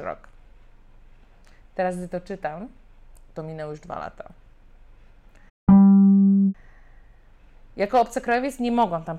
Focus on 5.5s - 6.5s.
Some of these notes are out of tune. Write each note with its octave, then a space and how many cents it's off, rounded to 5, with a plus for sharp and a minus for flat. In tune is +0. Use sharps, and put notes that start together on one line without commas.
G3 +5